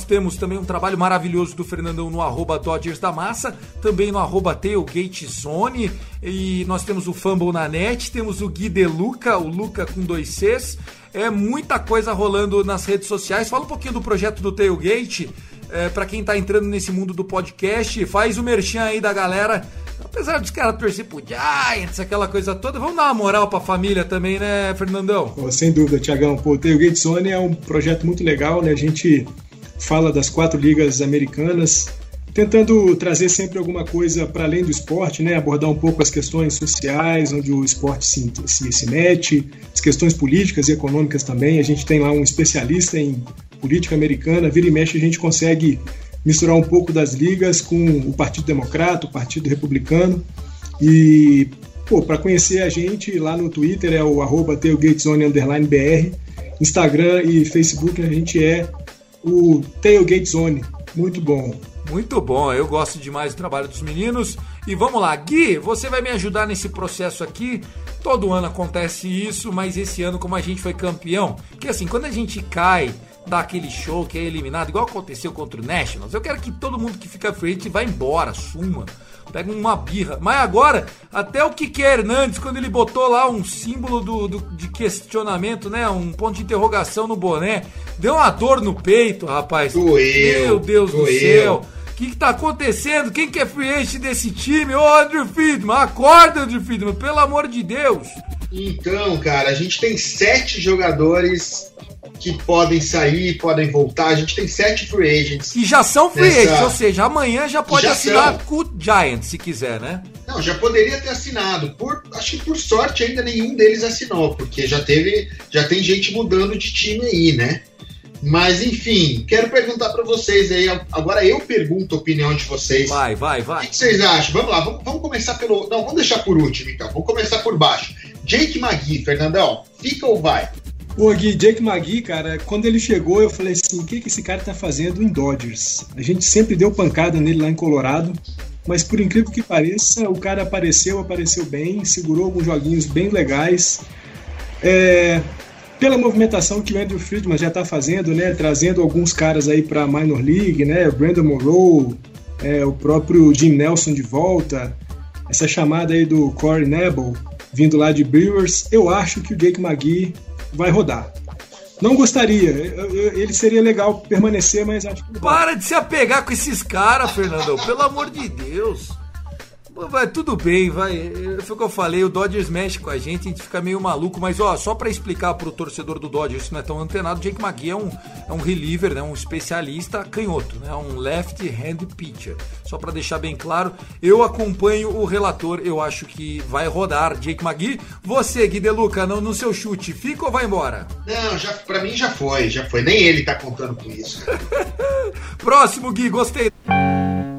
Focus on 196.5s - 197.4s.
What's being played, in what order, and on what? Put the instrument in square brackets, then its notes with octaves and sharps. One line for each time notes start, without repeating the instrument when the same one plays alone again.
[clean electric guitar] F#2 G5 [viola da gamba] C#3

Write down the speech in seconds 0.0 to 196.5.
temos também um trabalho maravilhoso do Fernandão no arroba Dodgers da Massa, também no arroba TailgateZone, e nós temos o Fumble na net, temos o Gui De Luca, o Luca com dois Cs, é muita coisa rolando nas redes sociais, fala um pouquinho do projeto do Tailgate, é, para quem tá entrando nesse mundo do podcast, faz o merchan aí da galera Apesar dos caras torcer pro Giants, aquela coisa toda, vamos dar uma moral pra família também, né, Fernandão? Sem dúvida, Tiagão. O Tailgate Zone é um projeto muito legal, né? A gente fala das quatro ligas americanas, tentando trazer sempre alguma coisa para além do esporte, né? Abordar um pouco as questões sociais, onde o esporte se, se, se mete, as questões políticas e econômicas também. A gente tem lá um especialista em política americana, vira e mexe a gente consegue misturar um pouco das ligas com o Partido Democrata, o Partido Republicano. E, pô, para conhecer a gente, lá no Twitter é o arroba tailgatezone_br, Instagram e Facebook a gente é o Tailgatezone. Muito bom. Muito bom, eu gosto demais do trabalho dos meninos. E vamos lá, Gui, você vai me ajudar nesse processo aqui. Todo ano acontece isso, mas esse ano, como a gente foi campeão, porque assim, quando a gente cai dar aquele show que é eliminado, igual aconteceu contra o Nationals. Eu quero que todo mundo que fica frente vá embora, suma. Pega uma birra. Mas agora, até o Kike Hernandes, quando ele botou lá um símbolo do, do, de questionamento, né? Um ponto de interrogação no boné, deu uma dor no peito, rapaz. Doeu, Meu Deus doeu. do céu. O que, que tá acontecendo? Quem que é free agent desse time? Ô, Andrew Friedman, acorda, Andrew Friedman, pelo amor de Deus. Então, cara, a gente tem sete jogadores que podem sair, podem voltar. A gente tem sete free agents. Que já são free Nessa- agents, ou seja, amanhã já pode Já assinar são. com o Giants, se quiser, né? Não, já poderia ter assinado. Por, acho que por sorte ainda nenhum deles assinou, porque já teve, já tem gente mudando de time aí, né? Mas enfim, quero perguntar pra vocês aí. Agora eu pergunto a opinião de vocês. Vai, vai, O vai. que que vocês acham? Vamos lá, vamos, vamos começar pelo. Não, vamos deixar por último então. Vamos começar por baixo. Jake McGee, Fernandão, fica ou vai? Pô, Gui, Jake McGee, cara, quando ele chegou, eu falei assim: o que, que esse cara tá fazendo em Dodgers? A gente sempre deu pancada nele lá em Colorado, mas por incrível que pareça, o cara apareceu, apareceu bem, segurou alguns joguinhos bem legais. É, pela movimentação que o Andrew Friedman já tá fazendo, né, trazendo alguns caras aí pra Minor League, né, Brandon Monroe, é, o próprio Jim Nelson de volta, essa chamada aí do Corey Nebel, vindo lá de Brewers. Eu acho que o Jake McGee vai rodar. Não gostaria, ele seria legal permanecer, mas acho que. Para de se apegar com esses caras, Fernandão, pelo amor de Deus. Vai, tudo bem, vai. Foi o que eu falei, o Dodgers mexe com a gente, a gente fica meio maluco, mas ó, só para explicar pro torcedor do Dodgers que não é tão antenado, Jake McGee é um, é um reliever, né, um especialista canhoto, né, um left-hand pitcher. Só para deixar bem claro, eu acompanho o relator, eu acho que vai rodar Jake McGee. Você, Gui Deluca, no, no seu chute, fica ou vai embora? Não, já, pra mim já foi, já foi. Nem ele tá contando com isso. Próximo, Gui, gostei